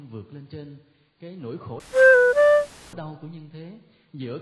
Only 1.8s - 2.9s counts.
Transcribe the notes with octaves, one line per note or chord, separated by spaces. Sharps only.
C5
B4
D5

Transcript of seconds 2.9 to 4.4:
đau của nhân thế. Giữa